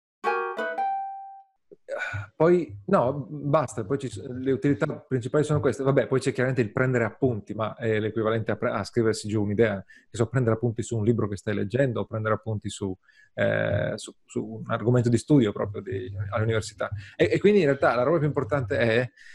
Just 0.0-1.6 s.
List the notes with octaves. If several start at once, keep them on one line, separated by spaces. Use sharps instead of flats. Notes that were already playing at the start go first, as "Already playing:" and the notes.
F#4 G4 A#4 G#5
D#4 B4 E5
G5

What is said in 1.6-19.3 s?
poi, no, basta, poi ci, le utilità principali sono queste. Vabbè, poi c'è chiaramente il prendere appunti, ma è l'equivalente a, pre- a scriversi giù un'idea, che so, prendere appunti su un libro che stai leggendo o prendere appunti su, eh, su, su un argomento di studio proprio di, all'università. E, e, quindi in realtà la roba più importante è,